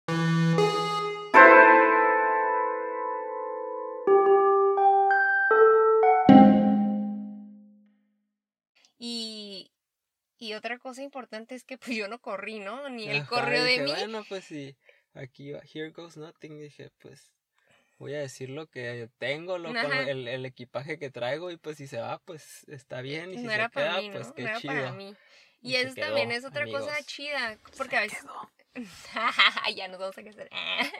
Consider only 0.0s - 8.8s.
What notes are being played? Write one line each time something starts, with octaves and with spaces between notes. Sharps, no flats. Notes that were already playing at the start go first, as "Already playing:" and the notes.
E3
G#4
E4 A4 B4 C5
G4
G4
G5
G6
A4
F#5
G#3 C4